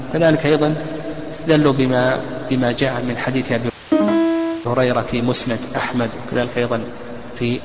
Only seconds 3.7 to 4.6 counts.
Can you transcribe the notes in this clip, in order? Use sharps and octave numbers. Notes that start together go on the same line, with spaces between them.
D#4
G#3
E4